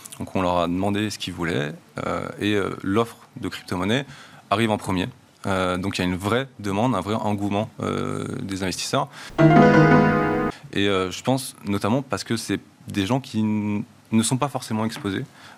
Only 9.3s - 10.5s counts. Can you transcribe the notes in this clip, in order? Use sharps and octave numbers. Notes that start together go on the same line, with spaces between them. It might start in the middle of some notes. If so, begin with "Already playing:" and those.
D#3 E4
F4
G#3 B3
B4
D#3 B4
G#3 B3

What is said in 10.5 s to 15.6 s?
Et euh, je pense notamment parce que c'est des gens qui ne sont pas forcément exposés,